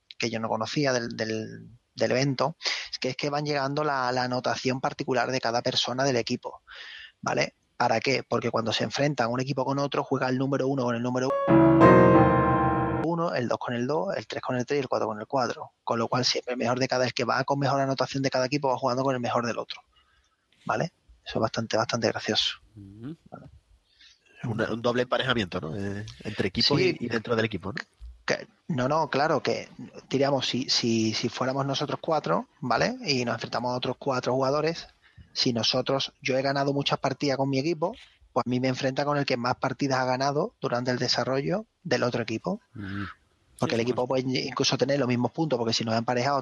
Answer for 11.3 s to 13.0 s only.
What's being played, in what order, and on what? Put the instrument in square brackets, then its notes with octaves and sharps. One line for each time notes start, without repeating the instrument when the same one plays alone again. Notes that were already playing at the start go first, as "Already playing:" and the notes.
Already playing: [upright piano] C#5
D2 C#3 E3
E2 B2 F#3 A#3 D#4 C5
F1 D#2 D#3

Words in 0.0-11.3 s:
que yo no conocía del, del, del evento que es que van llegando la, la anotación particular de cada persona del equipo ¿vale? ¿Para qué? Porque cuando se enfrentan un equipo con otro, juega el número uno con el número